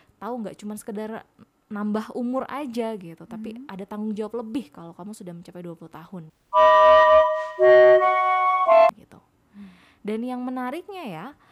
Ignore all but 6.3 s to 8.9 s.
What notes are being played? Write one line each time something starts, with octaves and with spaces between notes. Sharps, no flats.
D#5 B5 D6
F#4 D#5
F#5 C#6
E5 F5 A5 C6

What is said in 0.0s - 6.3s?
tahu nggak cuma sekedar nambah umur aja gitu, tapi ada tanggung jawab lebih kalau kamu sudah mencapai 20 tahun